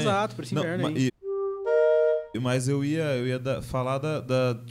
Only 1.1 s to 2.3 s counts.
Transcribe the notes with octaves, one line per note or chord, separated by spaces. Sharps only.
G4
A#4 D#5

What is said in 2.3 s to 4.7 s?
e- Mas eu ia, eu ia da- falar da, da-